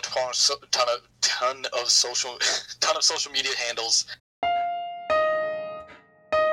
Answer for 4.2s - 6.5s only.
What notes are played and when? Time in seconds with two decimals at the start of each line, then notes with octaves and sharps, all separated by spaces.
4.43 F5
5.10 D#5
6.32 D#5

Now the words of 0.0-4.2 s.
ton of ton of, social ton of social media handles